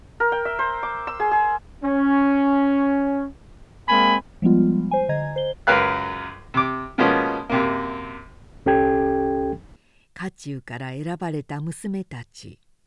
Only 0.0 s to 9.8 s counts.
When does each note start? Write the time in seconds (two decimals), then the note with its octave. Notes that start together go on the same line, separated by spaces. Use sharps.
0.20 A#4
0.32 G5
0.45 E5
0.59 C5
0.83 D6
1.07 E6
1.20 G#4
1.31 G#4
1.83 C#4
3.88 G#3 A#3 C4 G#5 B5
4.42 F3 G3 G#3 B3 F4
4.91 C5 G#5
5.09 D3 D#5 A#5 G#6
5.36 C5 G7
5.67 C#2 F#2 A#4 B4 F5 F#6
6.54 C3 D6
6.98 B2 F3 G#3 A#3 B3 C#4
7.49 F#2 C3 A#3
8.66 C2 C#4 G4 A4 G5 G#6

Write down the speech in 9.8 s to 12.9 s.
家中から選ばれた娘たち